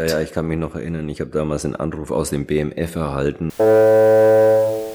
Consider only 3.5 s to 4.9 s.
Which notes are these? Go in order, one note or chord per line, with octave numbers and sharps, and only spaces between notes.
A2